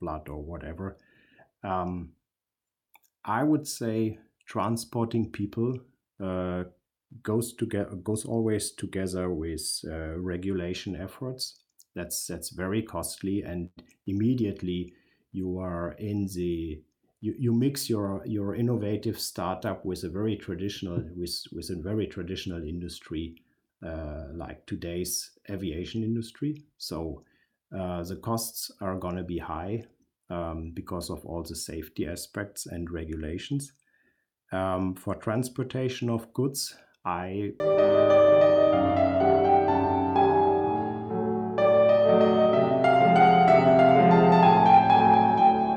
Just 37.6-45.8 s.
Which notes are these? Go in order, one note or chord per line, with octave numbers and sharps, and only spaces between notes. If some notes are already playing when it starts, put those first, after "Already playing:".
Already playing: G#2 D#3 G3 D5
G#2 D#5
D5
D#3 G3
D#5
F#2 F5
E5
D#3 G3 F#5
G5
F#2 A5
D#3 G3 G#5
A2
F#3 A3
A2 D5
D#5
F#3 A3
D#5
C3 E5
F5
F3 G#3
F#5
C3 E5
F5
F3 G#3
A5
A5
A2 G#5
G5
F#3 A3 G#5
G#5
A2 G5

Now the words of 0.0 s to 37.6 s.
blood or whatever. Um, I would say transporting people uh, goes together goes always together with uh, regulation efforts. That's that's very costly, and immediately you are in the you, you mix your your innovative startup with a very traditional with with a very traditional industry uh, like today's aviation industry. So uh, the costs are going to be high um, because of all the safety aspects and regulations. Um, for transportation of goods, I